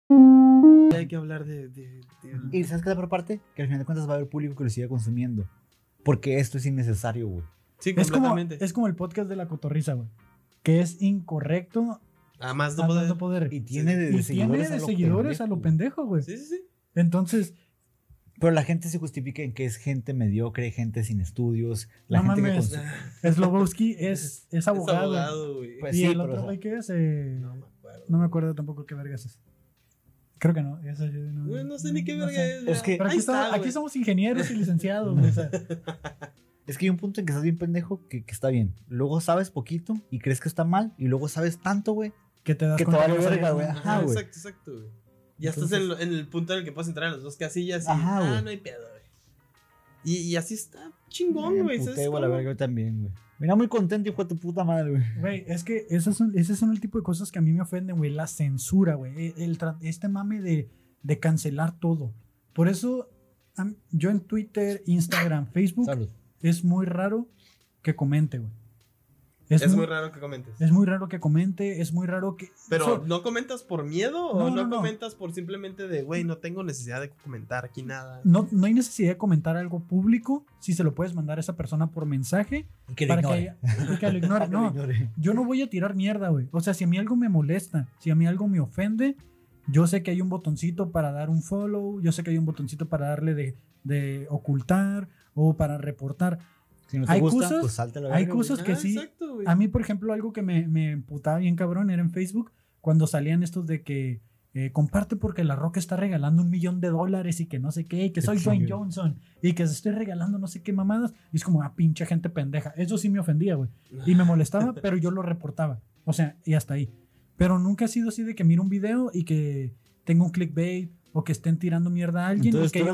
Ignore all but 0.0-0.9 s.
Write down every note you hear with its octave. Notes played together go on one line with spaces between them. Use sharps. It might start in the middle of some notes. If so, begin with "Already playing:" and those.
C#4
C4
D#4